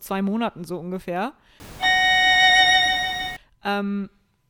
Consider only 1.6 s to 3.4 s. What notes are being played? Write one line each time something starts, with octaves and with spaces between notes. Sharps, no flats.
F#5 A#6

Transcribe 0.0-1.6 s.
zwei Monaten so ungefähr.